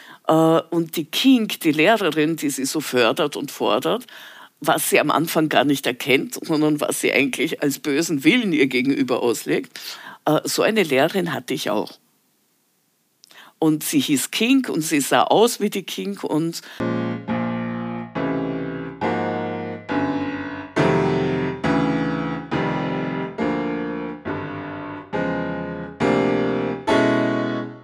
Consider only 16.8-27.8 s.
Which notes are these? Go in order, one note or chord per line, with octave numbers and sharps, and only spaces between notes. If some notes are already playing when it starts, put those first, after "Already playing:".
Already playing: A#2 F3 G#3 C#4
A#1 A#2 F3
C#2 C3 E3 A3 C#4
G#2 F3 A#3 D#4 F#4
G1 F#2 D3
F2 C3 D#3 F#3 A3
D2 C#3 E3
F1 F2 C3 D#3 G3
D2 D3 F3 A#3
G#1 G2 D3
E2 C#3 F3 G#3
D2 C3 F3 A#3 D4
B2 G#3 C#4 E4 A4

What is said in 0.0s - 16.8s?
Äh, und die King, die Lehrerin, die sie so fördert und fordert, was sie am Anfang gar nicht erkennt, sondern was sie eigentlich als bösen Willen ihr gegenüber auslegt, äh, so eine Lehrerin hatte ich auch. Und sie hieß King und sie sah aus wie die King. Und